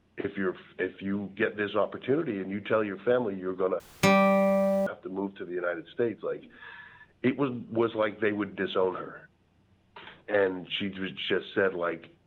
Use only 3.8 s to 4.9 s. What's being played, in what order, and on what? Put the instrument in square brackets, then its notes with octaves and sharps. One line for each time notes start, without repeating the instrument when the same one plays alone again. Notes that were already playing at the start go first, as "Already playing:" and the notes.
[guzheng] G3